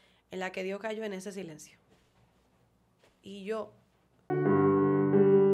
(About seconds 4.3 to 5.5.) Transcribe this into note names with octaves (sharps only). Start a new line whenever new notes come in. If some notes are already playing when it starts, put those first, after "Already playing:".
Already playing: D3 F#4
G2
D3
G3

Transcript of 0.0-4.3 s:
en la que Dios cayó en ese silencio. Y yo,